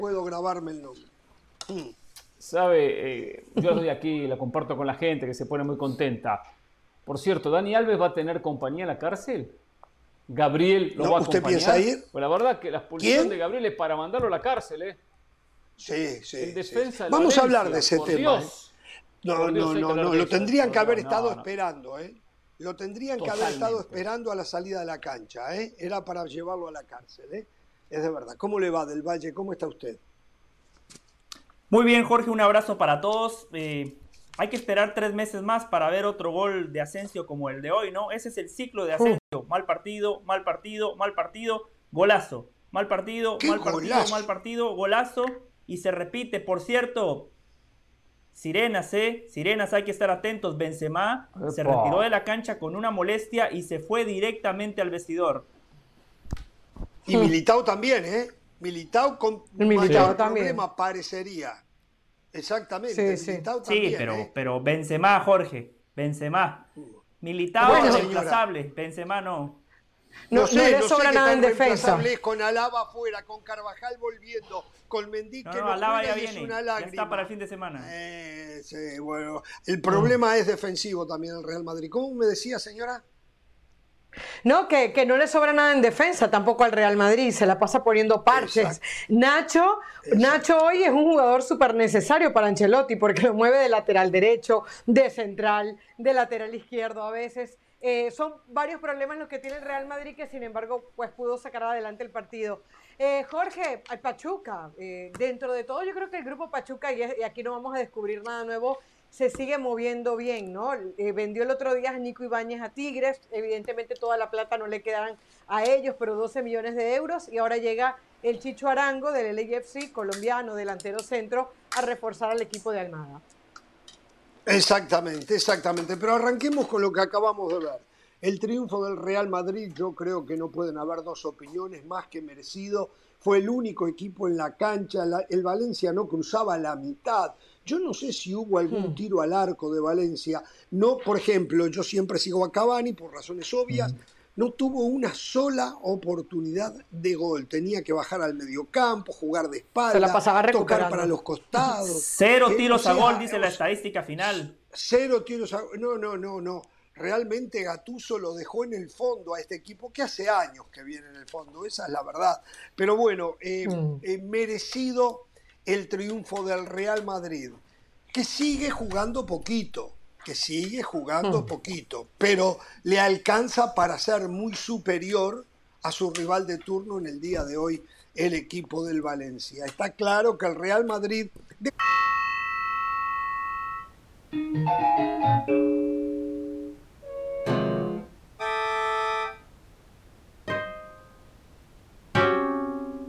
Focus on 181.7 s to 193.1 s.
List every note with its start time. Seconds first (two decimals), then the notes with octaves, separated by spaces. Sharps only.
181.79 C#6 E6 A#6 B6 E7
184.33 D#4
184.54 D#3 A#4
184.66 B4 C5 F5 A5
184.79 D#4 E4 F5 G#5
184.96 D#4 E4 G#4 E5 F5
185.20 A#2 C#4 C#5 E5 G#5
185.48 D4 G#4 C#5 D7 E7
187.04 E4 A#4 C#5
187.46 C3 D#3 F3 F#3 G#3 B3
188.40 A4 E5 G5 D6 D#6
190.48 C5 D#5
192.15 C4 C#4 F#4 G4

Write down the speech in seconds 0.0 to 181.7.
puedo grabarme el nombre. Mm. Sabe, eh, yo estoy aquí, la comparto con la gente que se pone muy contenta. Por cierto, ¿Dani Alves va a tener compañía en la cárcel? Gabriel lo va a ¿Usted piensa ir? Pues la verdad que la expulsión de Gabriel es para mandarlo a la cárcel, ¿eh? Sí, sí. En defensa Vamos a hablar de ese tema. ¿eh? No, no, no, no, lo tendrían que haber estado esperando, ¿eh? Lo tendrían que haber estado esperando a la salida de la cancha, ¿eh? Era para llevarlo a la cárcel, ¿eh? Es de verdad. ¿Cómo le va del Valle? ¿Cómo está usted? Muy bien, Jorge, un abrazo para todos. Eh, hay que esperar tres meses más para ver otro gol de Asensio como el de hoy, ¿no? Ese es el ciclo de Asensio. Mal partido, mal partido, mal partido, golazo. Mal partido, mal partido, mal partido, golazo. Y se repite, por cierto, Sirenas, ¿eh? Sirenas, hay que estar atentos. Benzema se retiró de la cancha con una molestia y se fue directamente al vestidor. Y Militao también, ¿eh? Militao con Militao también. problema parecería. Exactamente. Sí, sí. pero, ¿eh? pero Benzema, Jorge. Benzema. Militado es reemplazable. Benzema no. No, no, sé, no, sobra nada en defensa. Con Alaba afuera, con Carvajal volviendo, con Mendy que no, Alaba ya viene, ya está para el fin de semana. Eh, sí, bueno, el problema es defensivo también el Real Madrid. ¿Cómo me decía, señora? No, que, no le sobra nada en defensa tampoco al Real Madrid, se la pasa poniendo parches. Nacho, Nacho hoy es un jugador súper necesario para Ancelotti porque lo mueve de lateral derecho, de central, de lateral izquierdo a veces. Eh, son varios problemas los que tiene el Real Madrid que sin embargo pues pudo sacar adelante el partido. Eh, Jorge, Pachuca, eh, dentro de todo yo creo que el grupo Pachuca, y aquí no vamos a descubrir nada nuevo, se sigue moviendo bien, ¿no? Eh, vendió el otro día a Nico Ibáñez a Tigres, evidentemente toda la plata no le quedan a ellos, pero 12 millones de euros, y ahora llega el Chicho Arango del LAFC, colombiano, delantero centro, a reforzar al equipo de Almada. Exactamente, exactamente, pero arranquemos con lo que acabamos de ver. El triunfo del Real Madrid, yo creo que no pueden haber dos opiniones más que merecido. Fue el único equipo en la cancha, el Valencia no cruzaba la mitad yo no sé si hubo algún hmm. tiro al arco de Valencia. No, por ejemplo, yo siempre sigo a Cavani por razones obvias. Hmm. No tuvo una sola oportunidad de gol. Tenía que bajar al mediocampo, jugar de espalda, tocar para los costados. Cero eh, tiros a gol, dice la estadística final. Cero tiros a gol. No, no, no, no. Realmente Gatuso lo dejó en el fondo a este equipo, que hace años que viene en el fondo, esa es la verdad. Pero bueno, eh, hmm. eh, merecido el triunfo del Real Madrid, que sigue jugando poquito, que sigue jugando poquito, pero le alcanza para ser muy superior a su rival de turno en el día de hoy, el equipo del Valencia. Está claro que el Real Madrid, de